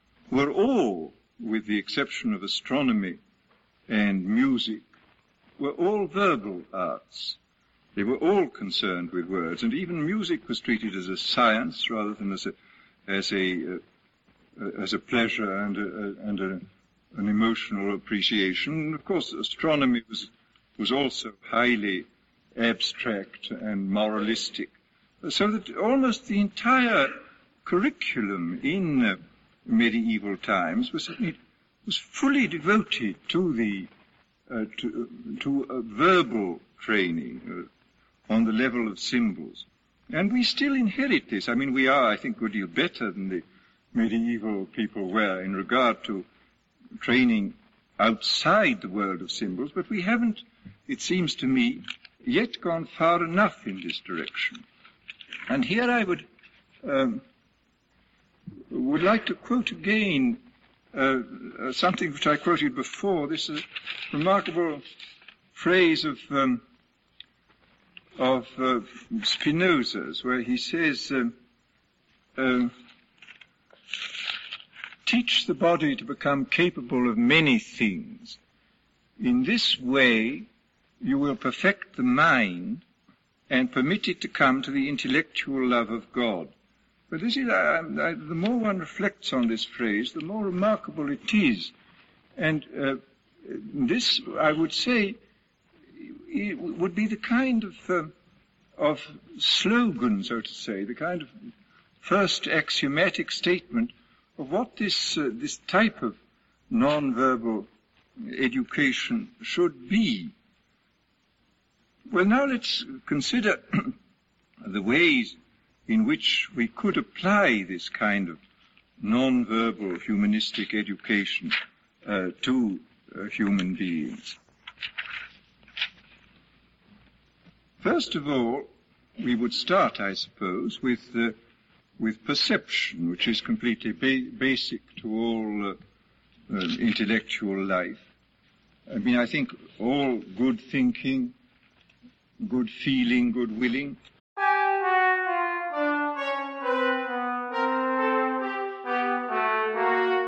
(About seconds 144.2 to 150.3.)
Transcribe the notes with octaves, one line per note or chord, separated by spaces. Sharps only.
G4 G#5
F#4
F4
D4 D5
C#4 C#5
C4 B4
B3
C4 A#4
A4
G4
B3 G4
A3 F#4
A#3 F#4